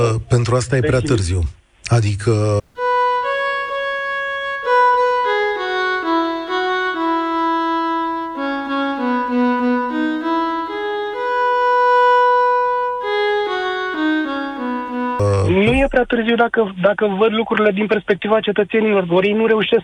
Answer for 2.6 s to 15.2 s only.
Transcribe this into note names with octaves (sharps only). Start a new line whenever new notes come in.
B4
C#5
C#5
B4
B4
G#4
F#4
E4
F#4
E4
C#4
C#4
B3
B3
B3
D#4
E4
G#4
B4
G#4
F#4
D#4
C#4
B3
B3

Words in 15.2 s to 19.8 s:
Nu e prea târziu dacă, dacă văd lucrurile din perspectiva cetățenilor, ori ei nu reușesc